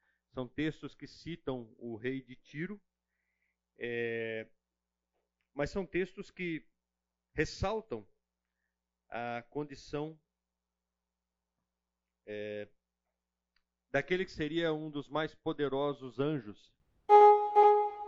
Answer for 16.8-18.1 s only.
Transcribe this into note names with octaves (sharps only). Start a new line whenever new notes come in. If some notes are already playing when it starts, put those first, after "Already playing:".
G#4
G#4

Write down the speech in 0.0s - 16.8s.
São textos que citam o rei de Tiro, é, mas são textos que ressaltam a condição é, daquele que seria um dos mais poderosos anjos.